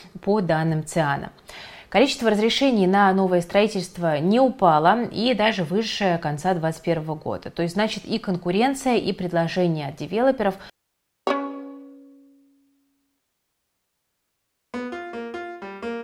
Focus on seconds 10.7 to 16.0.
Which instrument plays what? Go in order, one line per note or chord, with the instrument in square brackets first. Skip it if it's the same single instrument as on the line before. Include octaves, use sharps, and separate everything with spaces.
[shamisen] C#4 B4 C#5
[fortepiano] B3
F4
A#3
F4
G3
A#3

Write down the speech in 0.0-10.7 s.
по данным ЦИАНа. Количество разрешений на новое строительство не упало и даже выше конца 2021 года. То есть, значит, и конкуренция, и предложения от девелоперов